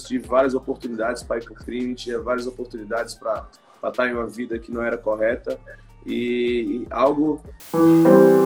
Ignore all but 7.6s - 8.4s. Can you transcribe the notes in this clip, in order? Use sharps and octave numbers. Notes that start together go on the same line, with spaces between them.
E3
G3 C4